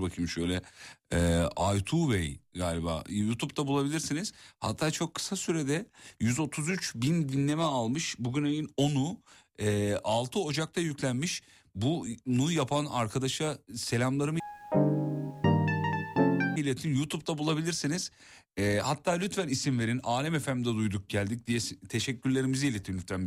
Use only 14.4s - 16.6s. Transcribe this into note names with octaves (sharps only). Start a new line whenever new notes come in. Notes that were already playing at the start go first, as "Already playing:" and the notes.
Already playing: G#5
D3 G3 C4 D#4
G2 D#3 G3 A#3 A#5
A5
A#5
A5
C3 F3 A3 C#4 A5
G5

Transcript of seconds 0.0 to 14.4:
bakayım şöyle. Ee, Aytu Bey galiba. YouTube'da bulabilirsiniz. Hatta çok kısa sürede 133 bin dinleme almış. Bugün ayın 10'u ee, 6 Ocak'ta yüklenmiş. Bunu yapan arkadaşa selamlarımı